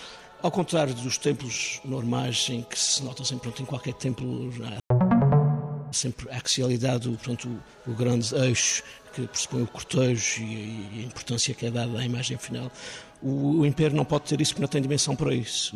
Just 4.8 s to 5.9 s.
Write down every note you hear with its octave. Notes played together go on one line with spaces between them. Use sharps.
B2
F#3
A#3
C#3
D3